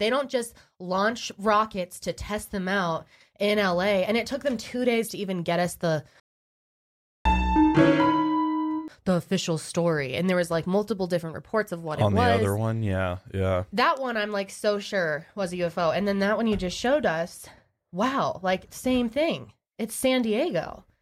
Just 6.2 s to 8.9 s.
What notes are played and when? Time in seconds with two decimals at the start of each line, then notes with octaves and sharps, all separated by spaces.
7.25 B1 A5
7.56 D#4
7.75 D#3 E3 C#4
8.00 B5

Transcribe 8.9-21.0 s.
the official story and there was like multiple different reports of what On it was. On the other one, yeah, yeah. That one I'm like so sure was a UFO and then that one you just showed us, wow, like same thing. It's San Diego.